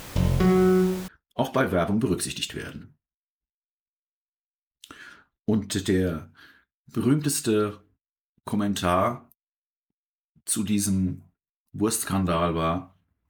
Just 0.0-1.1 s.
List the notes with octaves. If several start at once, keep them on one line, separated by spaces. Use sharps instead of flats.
F1
F#3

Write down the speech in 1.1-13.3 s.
auch bei Werbung berücksichtigt werden. Und der berühmteste Kommentar zu diesem Wurstskandal war,